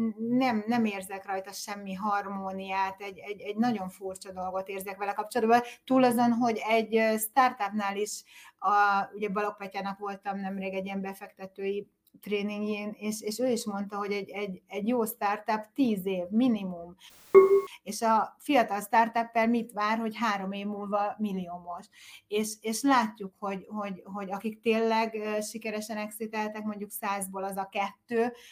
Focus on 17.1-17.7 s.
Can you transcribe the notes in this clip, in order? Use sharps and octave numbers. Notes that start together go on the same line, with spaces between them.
G4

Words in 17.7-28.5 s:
és a fiatal startup mit vár, hogy három év múlva milliómos. És, és látjuk, hogy, hogy, hogy akik tényleg sikeresen exiteltek, mondjuk százból az a kettő,